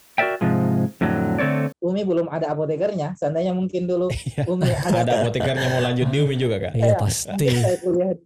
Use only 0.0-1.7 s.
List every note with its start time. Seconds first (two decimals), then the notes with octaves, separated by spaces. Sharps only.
0.18 F#4 A#4 C5 D5 E5 G5
0.41 G#2 C3 F3 G#3
1.01 F2 A2 D3 F#3
1.39 D3 A3 C4 C#5 D5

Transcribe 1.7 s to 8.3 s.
Umi belum ada apotekernya, seandainya mungkin dulu Umi ada, Ada apotekernya mau lanjut di UMI juga, Kak? Iya pasti. saya kuliah di